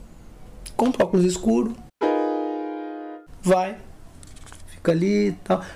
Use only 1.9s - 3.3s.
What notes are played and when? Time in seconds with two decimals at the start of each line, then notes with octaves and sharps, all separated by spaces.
2.01 D#4 F4 G#4 A#4 B4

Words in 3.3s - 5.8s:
vai, fica ali e tal.